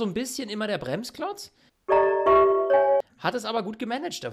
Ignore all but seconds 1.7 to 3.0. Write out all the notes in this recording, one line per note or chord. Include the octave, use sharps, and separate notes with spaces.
G4 A4 D5 D#5 A#5
F4 G4 B4 E5 C#6 D6
C#5 G#5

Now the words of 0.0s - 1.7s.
so ein bisschen immer der Bremsklotz,